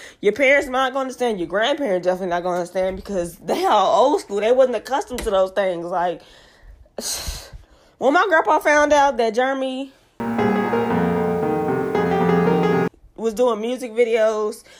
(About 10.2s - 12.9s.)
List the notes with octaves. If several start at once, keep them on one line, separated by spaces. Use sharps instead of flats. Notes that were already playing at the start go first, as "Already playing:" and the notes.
Already playing: C2 A#2 A#4
C2 G#4
G#4
A#2
A#4
F2
F2
D#3
C3
F2 G#4
G4
F2
G#4
D#3 A#4
G#4
C3